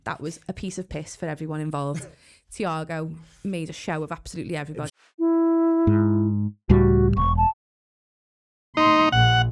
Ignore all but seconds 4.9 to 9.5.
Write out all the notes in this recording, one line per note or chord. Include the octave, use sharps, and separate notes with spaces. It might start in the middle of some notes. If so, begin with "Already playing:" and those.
E4
G#2
C#2 A2 G3 F#4
E1 C#6
A5
D#4 C6
A#1 F#5